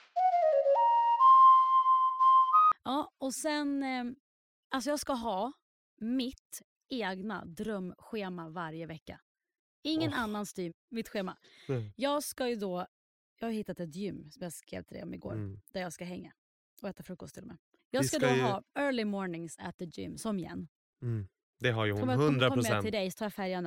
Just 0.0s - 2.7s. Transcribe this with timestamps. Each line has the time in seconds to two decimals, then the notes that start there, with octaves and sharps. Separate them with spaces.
0.16 F5
0.19 F#5
0.32 F5
0.43 D#5
0.53 C#5
0.64 C#5
0.75 A#5
1.19 C6
2.19 C6
2.53 D#6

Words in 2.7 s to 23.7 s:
Ja, och sen, eh, alltså jag ska ha mitt egna drömschema varje vecka. Ingen Åh. annan styr mitt schema. Mm. Jag ska ju då, jag har hittat ett gym som jag skrev till dig om igår, Mm. där jag ska hänga och äta frukost till och med. Jag ska, ska då ju- ha early mornings at the gym, som Jen. Mm. Det har ju hon, Kommer jag, 100 kommer jag till dig så tar jag färjan